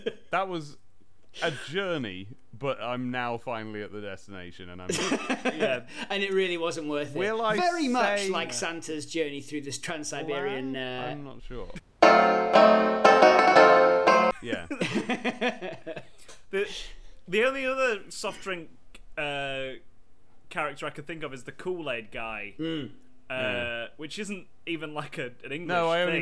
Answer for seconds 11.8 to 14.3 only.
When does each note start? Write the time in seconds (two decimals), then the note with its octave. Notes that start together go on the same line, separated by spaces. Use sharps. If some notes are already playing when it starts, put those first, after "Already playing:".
12.02 F#3 A3 C4 D#4 F4 A4
12.54 F#3 A3 C4 D#4
13.04 F3 C4 D#4 F4 A4
13.22 D#4 F#4
13.39 A4
13.47 F#4
13.56 F3 C4 D#4 F4 A4
14.07 F#3 A3 C5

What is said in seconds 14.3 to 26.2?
Yeah, the the only other soft drink uh, character I could think of is the Kool Aid guy, uh, Yeah. which isn't even like a, an English. no, I only thing.